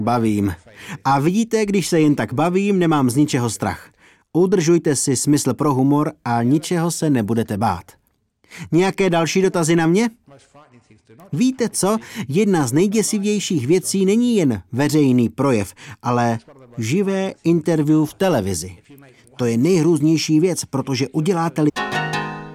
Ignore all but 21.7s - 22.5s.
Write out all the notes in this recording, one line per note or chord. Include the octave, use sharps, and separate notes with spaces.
G#3 A3 C4 F#4 C#5 D5
D#3 A#3 F#4 A4 F#5 A#5
G#3 B3 D#4 G5 A5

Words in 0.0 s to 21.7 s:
bavím. A vidíte, když se jen tak bavím, nemám z ničeho strach. Udržujte si smysl pro humor a ničeho se nebudete bát. Nějaké další dotazy na mě? Víte co? Jedna z nejděsivějších věcí není jen veřejný projev, ale živé interview v televizi. To je nejhrůznější věc, protože uděláte-li